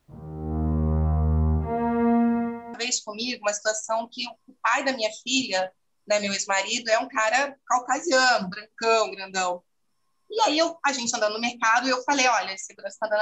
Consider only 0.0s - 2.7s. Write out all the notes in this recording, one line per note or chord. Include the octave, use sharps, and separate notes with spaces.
D#2
A#3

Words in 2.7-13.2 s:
vez comigo uma situação que o pai da minha filha, né, meu ex-marido, é um cara caucasiano, brancão, grandão. E aí eu, a gente andando no mercado, eu falei, olha, segurança está andando